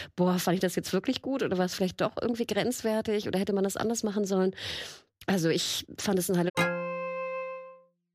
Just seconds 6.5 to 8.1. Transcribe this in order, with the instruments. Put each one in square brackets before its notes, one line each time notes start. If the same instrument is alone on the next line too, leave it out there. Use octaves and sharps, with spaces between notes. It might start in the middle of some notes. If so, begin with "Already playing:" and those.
[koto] F3 F4 G#5 [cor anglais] C5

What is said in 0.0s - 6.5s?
boah, fand ich das jetzt wirklich gut oder war es vielleicht doch irgendwie grenzwertig oder hätte man das anders machen sollen? Also ich fand es ein Highlight.